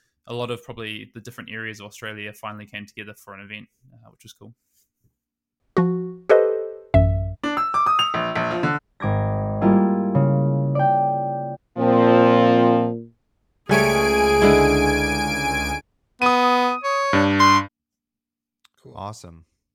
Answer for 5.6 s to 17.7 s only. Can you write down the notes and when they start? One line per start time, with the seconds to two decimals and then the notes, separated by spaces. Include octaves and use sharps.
5.77 F3 F#4
6.29 G4 A4 B4 C5 D#5
6.94 A1 F#2 E5
7.44 D4
7.57 E6
7.74 D6
7.86 D#6
7.99 F7
8.14 A#1
8.35 A#1
8.51 F3
8.63 D3
9.00 G#1 D6 G#6 A#6
9.61 G3 A#3 E4 F4 G#4
10.15 C#3
10.75 D5 G5
11.78 A#2 F3 C4
13.69 C#2 G3 A3 G#4 C#5 G#5 D7
14.42 D3 G#3 E4
16.22 B3 D#6 D#7
16.84 C#5
17.13 G2 D4
17.40 C6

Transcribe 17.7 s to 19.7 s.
Cool. Awesome.